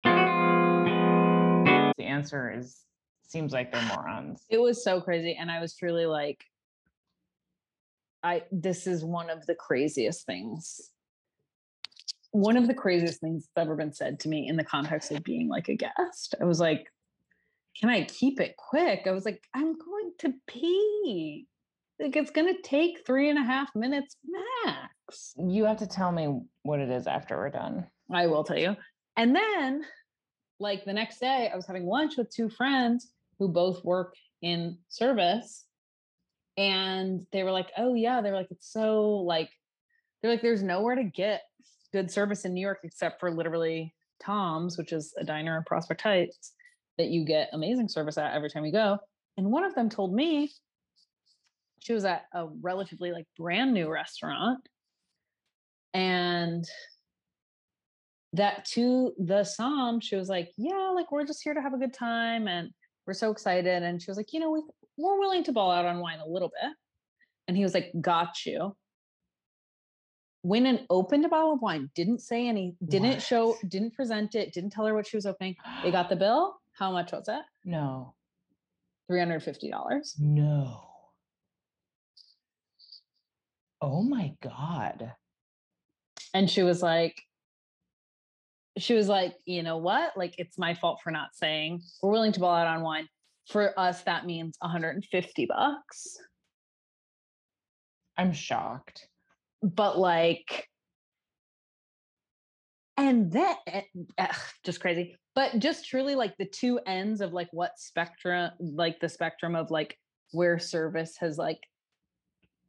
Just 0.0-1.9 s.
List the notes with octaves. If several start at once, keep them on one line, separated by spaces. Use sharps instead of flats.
F3 G#3 B3 F4
F#4
F4
F3 G#3 B3
D3 G#3 B3 F#4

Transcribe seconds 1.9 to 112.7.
The answer is seems like they're morons. It was so crazy. And I was truly like, I, this is one of the craziest things. One of the craziest things that's ever been said to me in the context of being like a guest. I was like, can I keep it quick? I was like, I'm going to pee. Like, it's going to take three and a half minutes max. You have to tell me what it is after we're done. I will tell you. And then, like the next day, I was having lunch with two friends who both work in service. And they were like, oh, yeah. They were like, it's so like, they're like, there's nowhere to get good service in New York except for literally Tom's, which is a diner in Prospect Heights that you get amazing service at every time you go. And one of them told me she was at a relatively like brand new restaurant. And that to the somm she was like yeah like we're just here to have a good time and we're so excited. And she was like you know we, we're willing to ball out on wine a little bit. And he was like got you. Went and opened a bottle of wine didn't say any didn't What? show didn't present it didn't tell her what she was opening. They got the bill how much was it no. $350 No. Oh my god. and she was like she was like you know what like it's my fault for not saying we're willing to ball out on wine for us that means 150 bucks I'm shocked. but like and then eh, ugh, just crazy but just truly like the two ends of like what spectrum like the spectrum of like where service has like